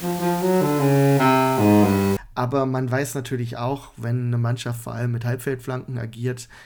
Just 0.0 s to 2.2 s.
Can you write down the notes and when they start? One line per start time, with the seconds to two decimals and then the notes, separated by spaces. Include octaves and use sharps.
0.02 F3
0.21 F3
0.41 F#3
0.61 D3
0.80 C#3
1.19 C3
1.58 G#2
1.84 G2